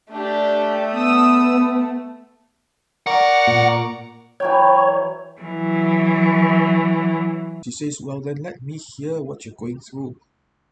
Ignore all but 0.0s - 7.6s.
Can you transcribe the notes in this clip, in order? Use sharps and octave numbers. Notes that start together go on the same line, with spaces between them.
A3 D4 G4
B3 D#6 E6
A#4 D5 F#5 C#6
A#2
E3 F#3 C#5 G5
E3 F#3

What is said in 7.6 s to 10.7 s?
He says, Well, then let me hear what you're going through